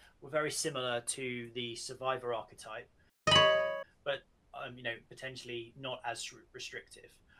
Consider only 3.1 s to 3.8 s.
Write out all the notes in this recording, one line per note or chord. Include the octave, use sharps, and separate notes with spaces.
C#5 D#5 B5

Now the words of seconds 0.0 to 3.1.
were very similar to the survivor archetype,